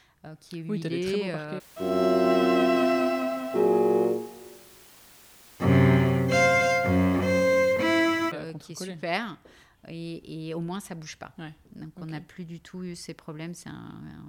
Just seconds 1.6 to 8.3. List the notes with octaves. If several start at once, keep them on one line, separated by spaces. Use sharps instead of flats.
F#2 C4 F4 E5
A#2 F#3 G#4
F#2 C3
C5 F5
F#2
C5
E4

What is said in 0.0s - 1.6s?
qui est huilé,